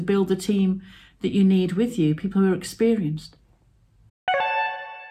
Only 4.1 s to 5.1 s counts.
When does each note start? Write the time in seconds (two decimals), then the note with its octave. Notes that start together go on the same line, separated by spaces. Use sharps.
4.28 F#5
4.34 C#5
4.40 A5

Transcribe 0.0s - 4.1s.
build the team that you need with you, people who are experienced.